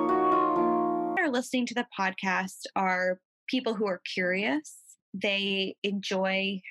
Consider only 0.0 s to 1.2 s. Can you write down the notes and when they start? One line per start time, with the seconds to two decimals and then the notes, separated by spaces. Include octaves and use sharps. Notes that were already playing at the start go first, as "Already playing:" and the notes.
Already playing: F3 A#3 D#4 C#5
0.09 F#4
0.32 F4
0.56 F3 A#3 F4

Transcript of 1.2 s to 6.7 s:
are listening to the podcast are people who are curious. They enjoy